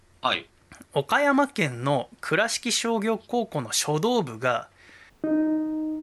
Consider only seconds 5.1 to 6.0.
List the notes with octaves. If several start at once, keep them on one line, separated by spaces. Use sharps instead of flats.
D#4